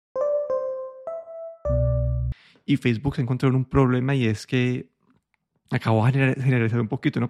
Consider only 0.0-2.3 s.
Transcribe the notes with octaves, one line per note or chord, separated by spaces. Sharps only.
C5
D5
C5
E5
C2 B2 D5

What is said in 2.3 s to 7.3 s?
Y Facebook se encontró en un problema y es que acabó de generalizar un poquito, ¿no?